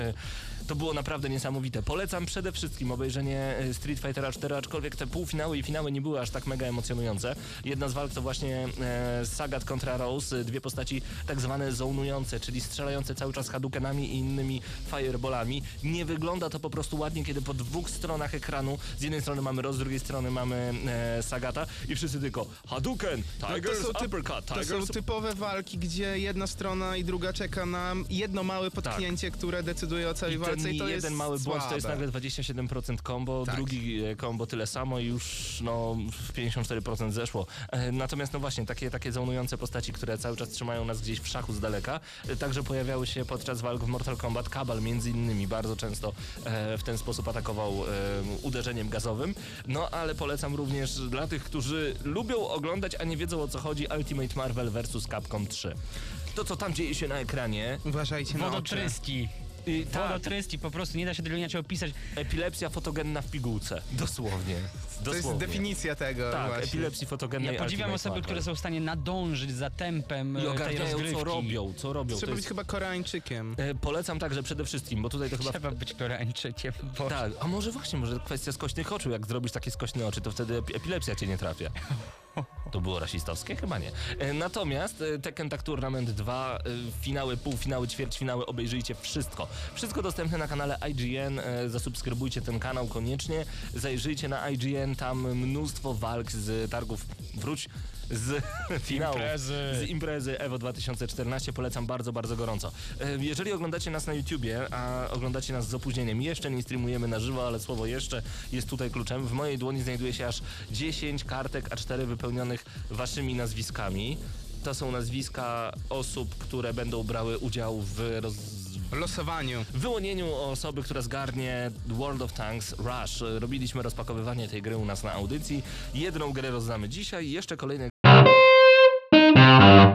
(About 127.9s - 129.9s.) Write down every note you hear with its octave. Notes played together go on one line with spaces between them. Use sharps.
C2
C5
D#4
C3
G2